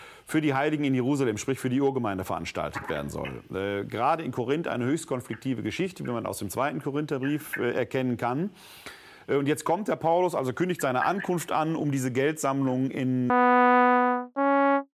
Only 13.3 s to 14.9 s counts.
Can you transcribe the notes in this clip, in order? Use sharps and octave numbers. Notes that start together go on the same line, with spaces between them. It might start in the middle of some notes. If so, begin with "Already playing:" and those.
Already playing: B3
C#4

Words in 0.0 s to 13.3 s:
für die Heiligen in Jerusalem, sprich für die Urgemeinde veranstaltet werden soll. Äh, gerade in Korinth eine höchst konfliktive Geschichte, wie man aus dem zweiten Korintherbrief äh, erkennen kann. Äh, und jetzt kommt der Paulus, also kündigt seine Ankunft an, um diese Geldsammlung in,